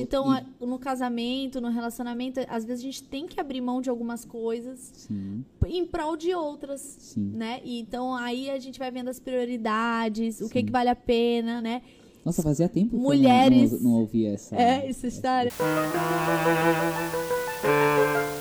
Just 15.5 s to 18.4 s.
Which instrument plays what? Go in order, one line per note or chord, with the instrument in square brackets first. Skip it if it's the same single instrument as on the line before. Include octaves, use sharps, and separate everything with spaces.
[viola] D#3 [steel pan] B4
[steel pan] D#5
[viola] E3 [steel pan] F4
[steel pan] F4
D5
B4
B4
D5
A5
B4
B4
A5
[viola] D3 [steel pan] C5
[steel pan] A#5
C5
F5